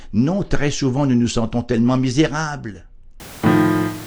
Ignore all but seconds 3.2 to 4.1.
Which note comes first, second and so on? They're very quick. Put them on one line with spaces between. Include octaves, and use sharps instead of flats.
A2 F3 D#3